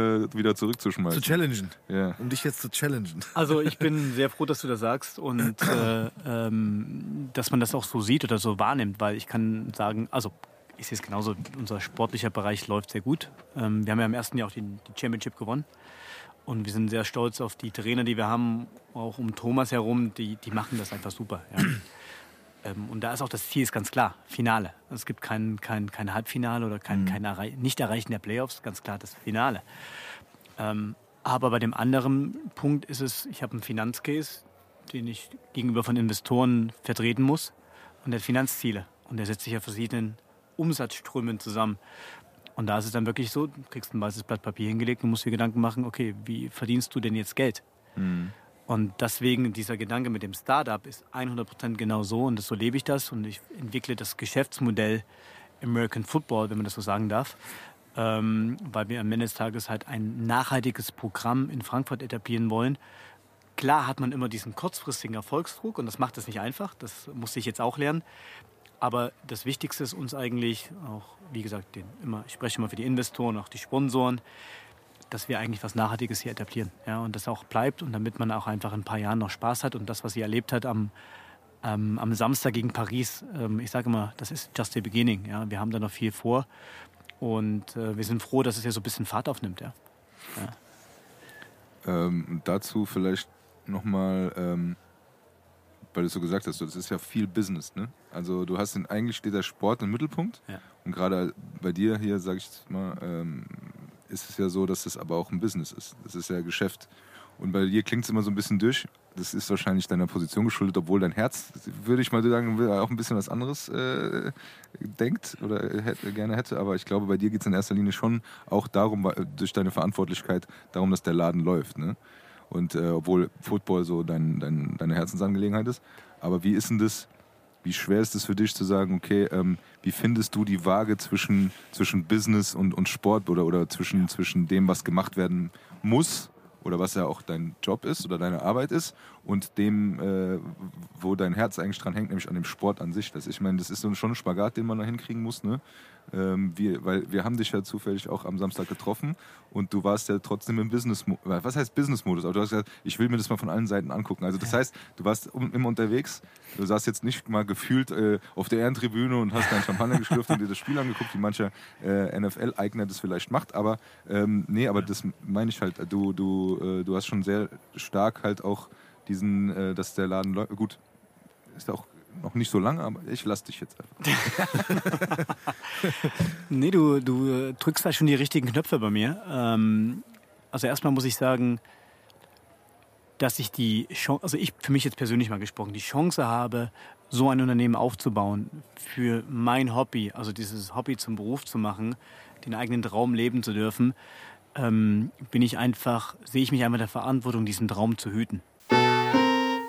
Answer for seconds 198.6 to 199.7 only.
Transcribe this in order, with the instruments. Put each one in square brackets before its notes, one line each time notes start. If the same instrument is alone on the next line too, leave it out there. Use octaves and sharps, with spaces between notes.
[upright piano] B2 [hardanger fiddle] A4
[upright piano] C4 [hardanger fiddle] A#4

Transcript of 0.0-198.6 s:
äh, wieder zu zurückzuschmeißen. challengen. Ja. Um dich jetzt zu challengen. Also ich bin sehr froh, dass du das sagst und äh, ähm, dass man das auch so sieht oder so wahrnimmt, weil ich kann sagen, also ich sehe es genauso, unser sportlicher Bereich läuft sehr gut. Ähm, wir haben ja im ersten Jahr auch die, die Championship gewonnen und wir sind sehr stolz auf die Trainer, die wir haben, auch um Thomas herum, die, die machen das einfach super. Ja. Ähm, und da ist auch das Ziel ist ganz klar, Finale. Es gibt kein, kein, kein Halbfinale oder kein, kein Errei Nicht-Erreichen der Playoffs, ganz klar das Finale. Ähm, aber bei dem anderen Punkt ist es, ich habe einen Finanzcase, den ich gegenüber von Investoren vertreten muss und der hat Finanzziele. Und der setzt sich ja verschiedenen Umsatzströmen zusammen. Und da ist es dann wirklich so, du kriegst ein weißes Blatt Papier hingelegt und musst dir Gedanken machen, okay, wie verdienst du denn jetzt Geld? Und deswegen dieser Gedanke mit dem Startup ist 100% genau so und so lebe ich das und ich entwickle das Geschäftsmodell American Football, wenn man das so sagen darf, ähm, weil wir am Ende des Tages halt ein nachhaltiges Programm in Frankfurt etablieren wollen. Klar hat man immer diesen kurzfristigen Erfolgsdruck und das macht es nicht einfach, das musste ich jetzt auch lernen. Aber das Wichtigste ist uns eigentlich auch, wie gesagt, den, immer, ich spreche immer für die Investoren, auch die Sponsoren, dass wir eigentlich was Nachhaltiges hier etablieren. Ja, und das auch bleibt und damit man auch einfach in ein paar Jahren noch Spaß hat und das, was sie erlebt hat am, ähm, am Samstag gegen Paris, ähm, ich sage immer, das ist just the beginning. Ja, wir haben da noch viel vor und äh, wir sind froh, dass es ja so ein bisschen Fahrt aufnimmt. Ja. Ähm, dazu vielleicht nochmal, ähm, weil du so gesagt hast, das ist ja viel Business, ne? Also du hast den, eigentlich steht der Sport im Mittelpunkt Ja. und gerade bei dir hier, sage ich mal, ähm, ist es ja so, dass das aber auch ein Business ist. Das ist ja Geschäft. Und bei dir klingt es immer so ein bisschen durch. Das ist wahrscheinlich deiner Position geschuldet, obwohl dein Herz, würde ich mal sagen, auch ein bisschen was anderes äh, denkt oder hätte, gerne hätte. Aber ich glaube, bei dir geht es in erster Linie schon auch darum, durch deine Verantwortlichkeit, darum, dass der Laden läuft. Ne? Und äh, obwohl Football so dein, dein, deine Herzensangelegenheit ist. Aber wie ist denn das? Wie schwer ist es für dich zu sagen, okay, ähm, wie findest du die Waage zwischen, zwischen Business und, und Sport oder, oder zwischen, zwischen dem, was gemacht werden muss oder was ja auch dein Job ist oder deine Arbeit ist und dem, äh, wo dein Herz eigentlich dran hängt, nämlich an dem Sport an sich. Das, ich meine, das ist schon ein Spagat, den man da hinkriegen muss, ne? Ähm, wir, weil wir haben dich ja zufällig auch am Samstag getroffen und du warst ja trotzdem im Business, was heißt Business-Modus? Aber du hast gesagt, ich will mir das mal von allen Seiten angucken. Also das heißt, du warst immer unterwegs, du saßt jetzt nicht mal gefühlt äh, auf der Ehrentribüne und hast dein Champagner geschlürft und dir das Spiel angeguckt, wie mancher äh, NFL-Eigner das vielleicht macht. Aber ähm, nee, aber das meine ich halt, du, du, äh, du hast schon sehr stark halt auch diesen, äh, dass der Laden läuft. Gut, ist auch noch nicht so lange, aber ich lass dich jetzt einfach. Nee, du, du äh, drückst da schon die richtigen Knöpfe bei mir. Ähm, also erstmal muss ich sagen, dass ich die Chance, also ich für mich jetzt persönlich mal gesprochen, die Chance habe, so ein Unternehmen aufzubauen für mein Hobby, also dieses Hobby zum Beruf zu machen, den eigenen Traum leben zu dürfen, ähm, bin ich einfach, sehe ich mich einfach der Verantwortung, diesen Traum zu hüten.